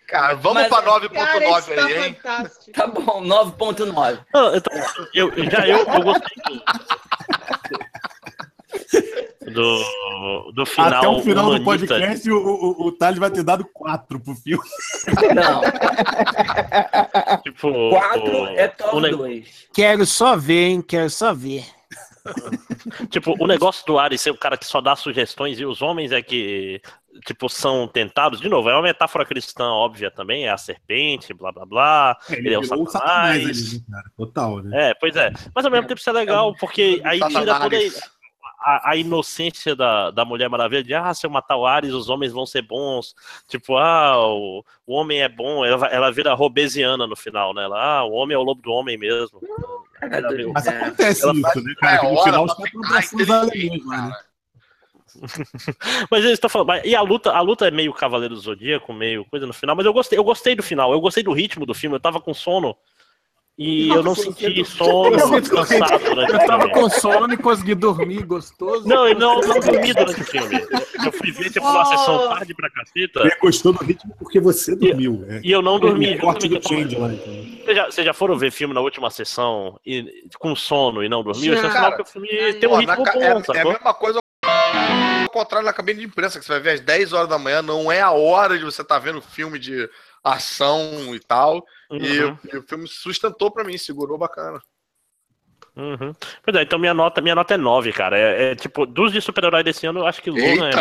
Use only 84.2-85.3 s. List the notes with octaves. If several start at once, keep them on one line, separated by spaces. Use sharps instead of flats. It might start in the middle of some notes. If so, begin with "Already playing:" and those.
C5 E5 F5 C#6 D6
A3 D#4 G#4 F#5
F2 G3 B3 B5
C#3 F#4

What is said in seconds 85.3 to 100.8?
ao contrário na cabine de imprensa, que você vai ver às 10 horas da manhã, não é a hora de você estar vendo filme de ação e tal. E, Uhum. e o filme sustentou pra mim, segurou bacana. Uhum. Pois é, então minha nota, minha nota é 9, cara. É, é, tipo, dos de super-herói desse ano, eu acho que Logan Eita!